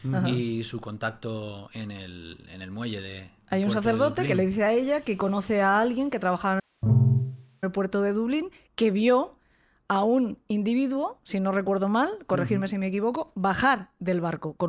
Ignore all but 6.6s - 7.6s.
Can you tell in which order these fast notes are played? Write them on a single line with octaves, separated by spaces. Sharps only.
A2 A3 C3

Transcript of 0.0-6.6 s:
y su contacto en el, en el muelle de. Hay un sacerdote que le dice a ella que conoce a alguien que trabajaba en